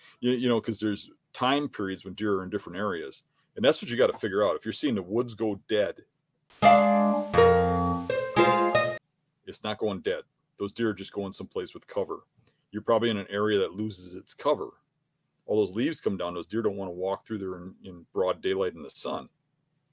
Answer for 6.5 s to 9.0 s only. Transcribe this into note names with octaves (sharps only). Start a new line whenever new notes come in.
G#3 D4 F5
F2 A#4
C5
G#3 F4 C5
D#5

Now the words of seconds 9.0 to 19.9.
it's not going dead. Those deer are just going someplace with cover. You're probably in an area that loses its cover. All those leaves come down. Those deer don't want to walk through there in, in broad daylight in the sun